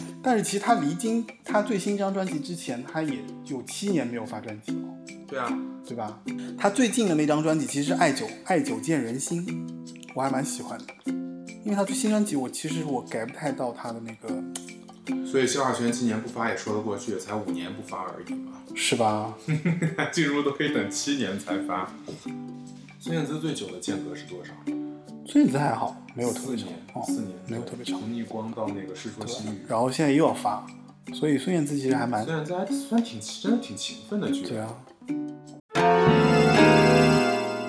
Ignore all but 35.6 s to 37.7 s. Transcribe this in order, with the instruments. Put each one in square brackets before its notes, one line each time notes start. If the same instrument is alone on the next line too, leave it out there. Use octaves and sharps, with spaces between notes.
[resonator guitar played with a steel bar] F2 F3 A#5 [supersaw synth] F#4 [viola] A4
[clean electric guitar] D#2 A3 C#4 [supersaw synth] B3 F5 E7
[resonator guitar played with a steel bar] A#2 G#3 D#4 [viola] G4